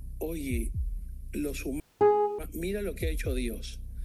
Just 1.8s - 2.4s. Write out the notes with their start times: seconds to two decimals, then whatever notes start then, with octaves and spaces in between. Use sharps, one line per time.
2.01 G#4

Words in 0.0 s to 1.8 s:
oye, los